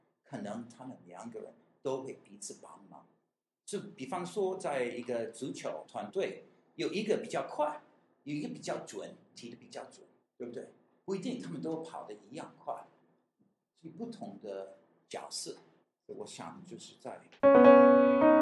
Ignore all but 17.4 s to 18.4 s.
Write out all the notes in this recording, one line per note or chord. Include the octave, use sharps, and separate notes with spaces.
C#4
B3
C#4
D#4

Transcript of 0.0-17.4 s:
可能他们两个人都会彼此帮忙。就比方说，在一个足球团队，有一个比较快，有一个比较准，踢得比较准。对不对？不一定，他们都跑得一样快，所以不同的角色，我想就是在